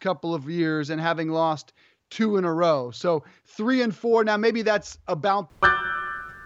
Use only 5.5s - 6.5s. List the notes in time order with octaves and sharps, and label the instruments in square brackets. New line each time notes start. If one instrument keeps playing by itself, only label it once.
[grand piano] D6 E6 F#6 G6 A6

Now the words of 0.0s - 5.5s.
couple of years, and having lost two in a row. So three and four. Now, maybe that's about